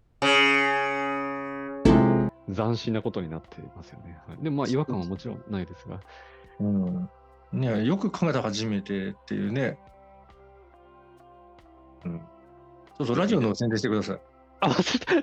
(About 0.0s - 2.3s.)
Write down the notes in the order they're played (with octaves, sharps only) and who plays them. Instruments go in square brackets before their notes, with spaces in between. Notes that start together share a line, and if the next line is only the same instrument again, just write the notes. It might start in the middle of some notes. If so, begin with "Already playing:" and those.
[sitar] C#3
[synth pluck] A1 E4 A4 [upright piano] C3 F3 G#3